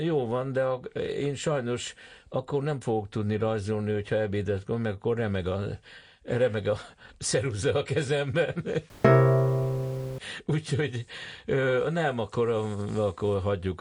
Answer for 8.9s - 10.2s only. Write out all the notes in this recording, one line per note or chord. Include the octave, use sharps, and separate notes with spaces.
C3 E4 A#4 C#5